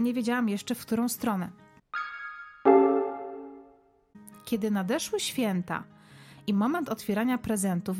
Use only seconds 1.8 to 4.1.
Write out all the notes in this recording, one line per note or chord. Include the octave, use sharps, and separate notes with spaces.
D#6 F6 G#6 C#7
C#4 G4 A4 F5 A5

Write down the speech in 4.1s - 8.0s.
Kiedy nadeszły święta i moment otwierania prezentów,